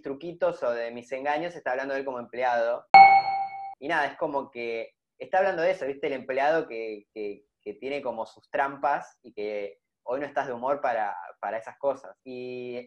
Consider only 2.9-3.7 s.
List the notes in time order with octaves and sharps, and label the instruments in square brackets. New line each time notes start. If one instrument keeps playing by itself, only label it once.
[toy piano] G5